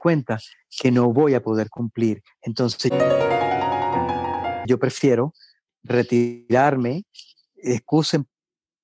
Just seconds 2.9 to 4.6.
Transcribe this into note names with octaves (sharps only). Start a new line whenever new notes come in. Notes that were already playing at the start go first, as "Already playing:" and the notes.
Already playing: C#3 F#3 B3 F#4 C#5
D#5
C#5
A#4
F5
G#5
F#5
A#5
G#5
A#5
F2 F3 B3 A#5
G#5
A#5
G#5
F5